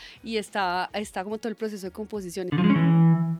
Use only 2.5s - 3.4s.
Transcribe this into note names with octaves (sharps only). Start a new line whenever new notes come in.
D3
F3
G#3
C#4
E3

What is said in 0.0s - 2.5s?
y está, está como todo el proceso de composición.